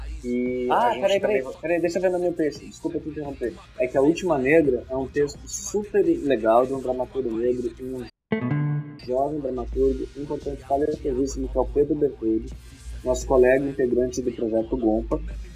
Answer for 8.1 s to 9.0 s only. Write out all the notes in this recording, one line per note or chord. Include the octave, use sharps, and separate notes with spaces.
A3
B2
D3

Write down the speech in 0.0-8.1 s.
E ah, peraí, peraí, peraí, deixa eu ver no meu texto, desculpa te interromper. É que A Última Negra é um texto super legal de um dramaturgo negro, um